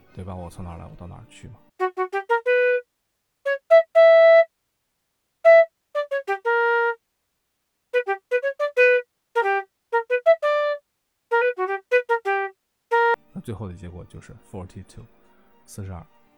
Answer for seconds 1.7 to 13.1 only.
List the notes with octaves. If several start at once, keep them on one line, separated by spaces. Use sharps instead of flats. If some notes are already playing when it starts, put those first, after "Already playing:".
F#4
F#4
G4
A#4
B4
C#5
E5
E5
E5
D5
C#5
G4
A#4
B4
G4
B4
C#5
D5
B4
A#4
G4
A#4
B4
E5
D5
A#4
B4
F#4
G4
B4
A#4
G4
A#4